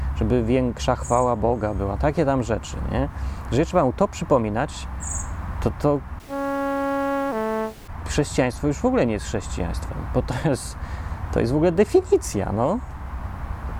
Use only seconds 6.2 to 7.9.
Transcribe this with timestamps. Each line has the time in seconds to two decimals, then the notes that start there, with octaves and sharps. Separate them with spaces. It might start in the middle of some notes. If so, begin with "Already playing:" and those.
6.30 C#4
7.32 A3